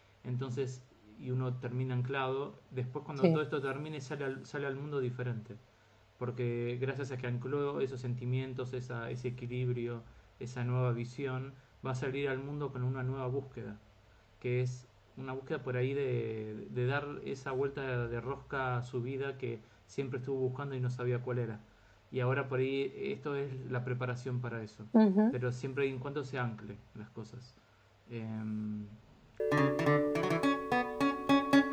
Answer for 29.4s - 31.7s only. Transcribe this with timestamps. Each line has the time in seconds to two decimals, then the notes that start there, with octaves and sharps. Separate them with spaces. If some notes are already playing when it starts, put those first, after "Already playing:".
Already playing: F#4 A4 D5
29.52 D3
29.57 C#3
29.79 E3
29.86 D3
30.15 E3
30.23 F#3
30.30 E3
30.43 C#4
30.72 B3
31.00 C#4
31.29 C#4
31.53 C#4